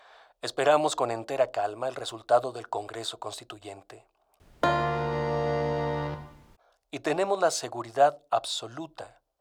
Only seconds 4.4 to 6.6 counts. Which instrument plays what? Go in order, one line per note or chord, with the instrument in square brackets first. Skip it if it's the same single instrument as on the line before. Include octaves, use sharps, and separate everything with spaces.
[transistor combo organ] D2 [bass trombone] A#3 [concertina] D4 A#5 [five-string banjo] F4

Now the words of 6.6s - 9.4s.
y tenemos la seguridad absoluta